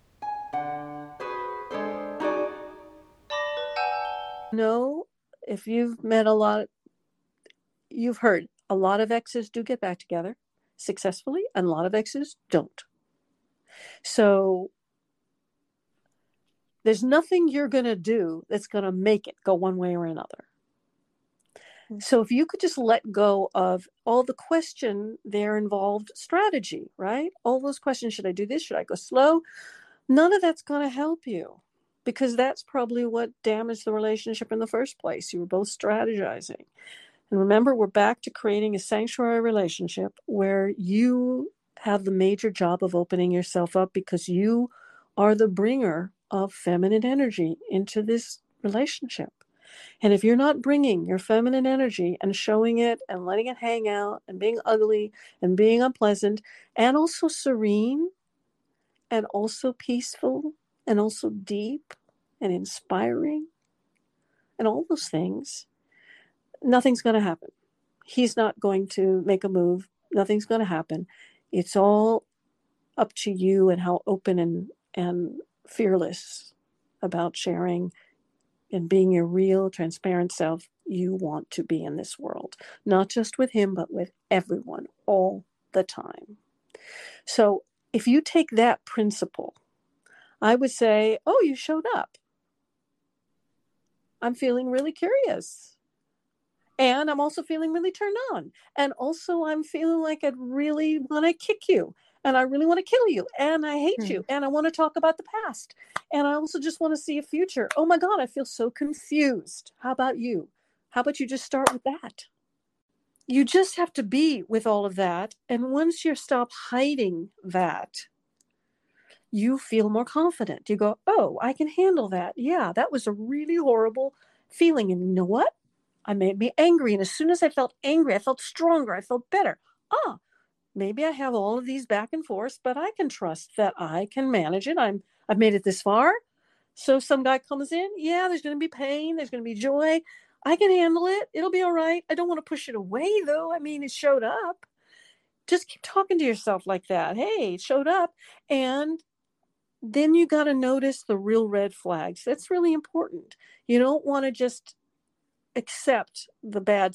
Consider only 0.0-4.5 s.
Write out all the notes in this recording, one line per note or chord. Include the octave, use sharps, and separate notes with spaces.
G#5
D3 F#5
F#4 G#4 B4 C5
G#3 D4 A4 C5
D#4 F#4 G#4 D5
D5 A5 B5 D6 A#6
B4
F#5 G#5 A5 E6 G6
G7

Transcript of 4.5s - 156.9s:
know, if you've met a lot, you've heard a lot of exes do get back together successfully, and a lot of exes don't. So there's nothing you're going to do that's going to make it go one way or another. So if you could just let go of all the question there involved strategy, right? All those questions, should I do this? Should I go slow? None of that's going to help you because that's probably what damaged the relationship in the first place. You were both strategizing. And remember, we're back to creating a sanctuary relationship where you have the major job of opening yourself up because you are the bringer of feminine energy into this relationship. And if you're not bringing your feminine energy and showing it and letting it hang out and being ugly and being unpleasant and also serene and also peaceful and also deep and inspiring and all those things, nothing's going to happen. He's not going to make a move. Nothing's going to happen. It's all up to you and how open and, and fearless about sharing and being your real, transparent self you want to be in this world, not just with him, but with everyone all the time. So if you take that principle, I would say, Oh, you showed up. I'm feeling really curious. And I'm also feeling really turned on. And also, I'm feeling like I'd really want to kick you and I really want to kill you and I hate mm. you and I want to talk about the past and I also just want to see a future. Oh my God, I feel so confused. How about you? How about you just start with that? You just have to be with all of that. And once you stop hiding that, you feel more confident. You go, oh, I can handle that. Yeah, that was a really horrible feeling. And you know what? I made me angry. And as soon as I felt angry, I felt stronger. I felt better. Ah, maybe I have all of these back and forth, but I can trust that I can manage it. I'm I've made it this far. So some guy comes in, yeah, there's going to be pain, there's going to be joy. I can handle it. It'll be all right. I don't want to push it away though. I mean, it showed up. Just keep talking to yourself like that. Hey, it showed up and then you got to notice the real red flags. That's really important. You don't want to just accept the bad